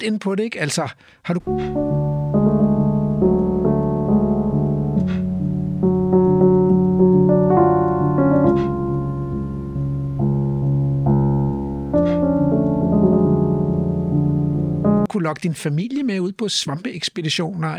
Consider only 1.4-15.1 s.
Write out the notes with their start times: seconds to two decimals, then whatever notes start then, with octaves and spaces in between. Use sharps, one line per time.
1.47 D2 F#4
1.75 D4
1.90 D3
2.34 D2 G#3
2.46 A3
2.60 G#3
2.77 D3
3.21 D2 F#3
3.65 D3 A3
4.08 D2 G#3
4.52 D3
4.96 F#2
5.40 D3
5.83 F#2 F#3
6.13 F#3
6.26 D3
6.41 F#3
6.70 F#2 F#3
6.99 F#3
7.13 D3
7.29 D4
7.50 F#4
7.57 F#2 F4
8.00 D3
8.18 C#4
8.31 D4
8.44 C#2 F4
8.88 C#3
9.32 C#2
9.75 C#3
10.19 C#2
10.62 C#3
11.06 C#2
11.50 C#3
11.93 F2 D4
12.22 C#4
12.38 D3
12.52 A3
12.81 F2 A3
12.92 G#3
13.03 F#3
13.13 G#3
13.24 D3
13.68 F2
14.12 D3
14.55 F2
14.84 G#3